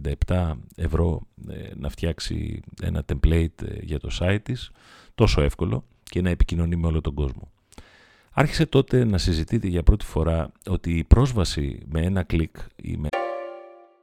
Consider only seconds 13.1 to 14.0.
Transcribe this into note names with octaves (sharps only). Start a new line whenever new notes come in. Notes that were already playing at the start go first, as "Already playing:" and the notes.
F4 G4 C#5 D5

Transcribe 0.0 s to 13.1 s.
57 ευρώ ε, να φτιάξει ένα template ε, για το site της τόσο εύκολο και να επικοινωνεί με όλο τον κόσμο. Άρχισε τότε να συζητείται για πρώτη φορά ότι η πρόσβαση με ένα κλικ ή με